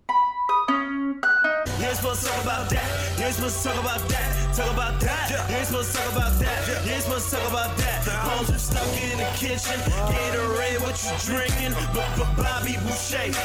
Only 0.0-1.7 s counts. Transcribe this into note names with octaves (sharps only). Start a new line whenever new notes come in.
B5
D#6
C#4
F#6
D#4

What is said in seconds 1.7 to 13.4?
You ain't supposed to talk about that. You ain't supposed to talk about that. Talk about that. You ain't supposed to talk about that. You ain't supposed to talk about that. Homes we stuck in the kitchen. Gatorade, what you drinking? Bobby Boucher.